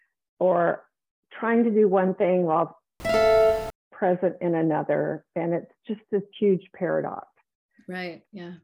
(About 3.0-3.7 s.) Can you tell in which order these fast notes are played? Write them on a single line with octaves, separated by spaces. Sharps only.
E5 F5 A4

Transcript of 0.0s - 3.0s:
or trying to do one thing while